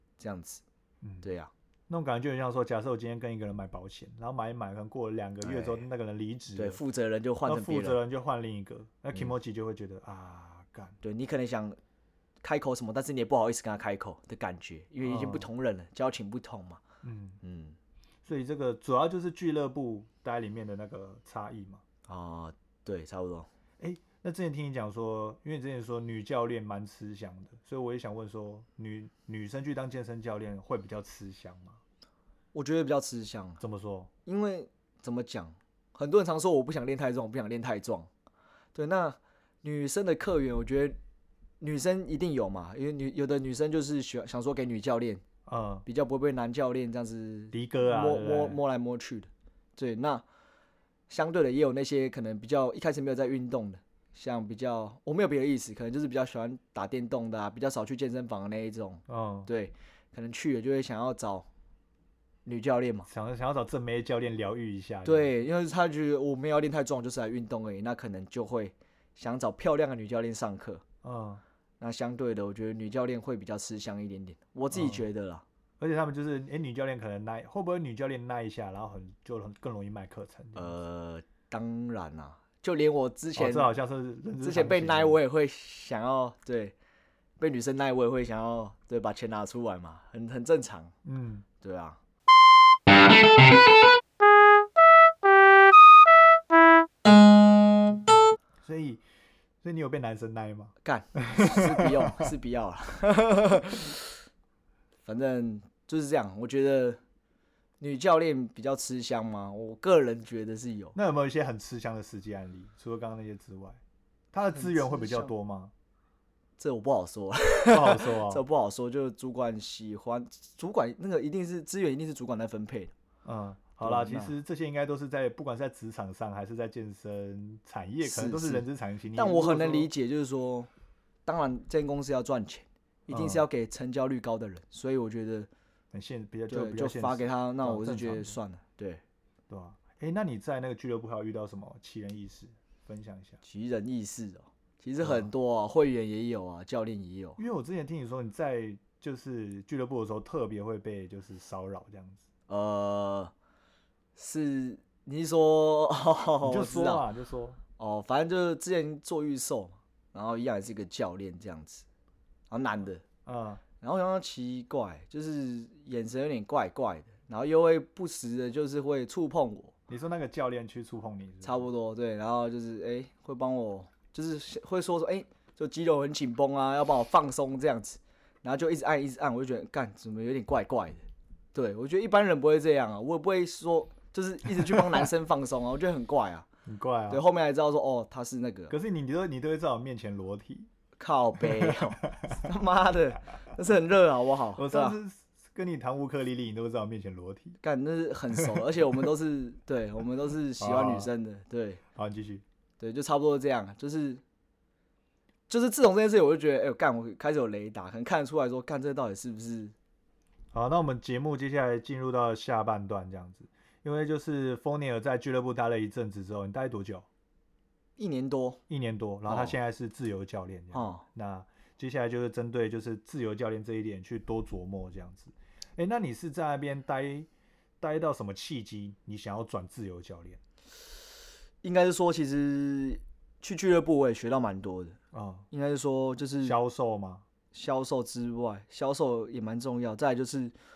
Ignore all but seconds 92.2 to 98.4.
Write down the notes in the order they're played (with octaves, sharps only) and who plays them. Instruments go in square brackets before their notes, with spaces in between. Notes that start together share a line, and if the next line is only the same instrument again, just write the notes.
[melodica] C6
[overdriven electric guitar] G2
A3
A4
C3
B4
A4
B4
[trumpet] G#4
E5
G4
D#6
E5
E4
[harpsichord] G#3
A4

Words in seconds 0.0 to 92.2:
这样子。嗯。对啊，那种感觉就很像说，假设我今天跟一个人买保险，然后买一买，可能过了两个月之后，那个人离职了，对，负责人就换负责人就换另一个，那 Kimoji 就会觉得啊，干，对你可能想 开口什么，但是你也不好意思跟他开口的感觉，因为已经不同人了，交情不同嘛。嗯，嗯所以这个主要就是俱乐部待里面的那个差异嘛。啊，对，差不多。哎，那之前听你讲说，因为你之前说女教练蛮吃香的，所以我也想问说，女女生去当健身教练会比较吃香吗？我觉得比较吃香，怎么说？因为怎么讲，很多人常说我不想练太重，我不想练太壮。对，那女生的客源，我觉得女生一定有嘛，因为女有的女生就是喜欢想说给女教练，嗯，比较不会被男教练这样子迪哥啊，摸摸摸来摸去的。对，那相对的也有那些可能比较一开始没有在运动的，像比较我没有别的意思，可能就是比较喜欢打电动的啊，比较少去健身房的那一种。嗯，对，可能去了就会想要找女教练嘛。想想要找正妹教练疗愈一下。对，因为他觉得我没有要练太重，就是来运动而已，那可能就会想找漂亮的女教练上课。嗯，那相对的，我觉得女教练会比较吃香一点点，我自己嗯觉得啦。而且他们就是，哎、女教练可能耐，会不会女教练耐一下，然后很就很更容易卖课程？呃，当然啦，就连我之前、哦、这好像是之之前被常情奶，我也会想要对被女生奶，我也会想要对把钱拿出来嘛，很很正常，嗯，对啊，